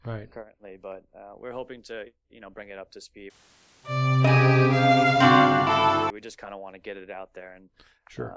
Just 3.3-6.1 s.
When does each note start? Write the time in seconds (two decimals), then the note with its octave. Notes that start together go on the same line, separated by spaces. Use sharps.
3.87 C3 D5
4.24 C#3 G4 D#5 G#5
4.73 F5
5.20 G1 C4 D4 F#4
5.67 E4 A4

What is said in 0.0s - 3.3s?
Right. currently, but uh, we're hoping to you know bring it up to speed.